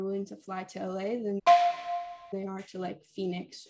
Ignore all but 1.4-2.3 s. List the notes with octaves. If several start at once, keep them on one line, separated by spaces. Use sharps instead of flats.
F5 C6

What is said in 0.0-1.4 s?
willing to fly to LA than